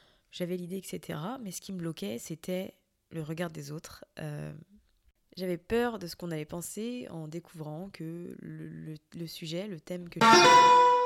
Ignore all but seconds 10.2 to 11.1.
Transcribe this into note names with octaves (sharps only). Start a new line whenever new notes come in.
A3
F4
B4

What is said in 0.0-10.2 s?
J'avais l'idée, etc. Mais ce qui me bloquait, c'était le regard des autres. Euh, j'avais peur de ce qu'on allait penser en découvrant que le, sujet, le thème que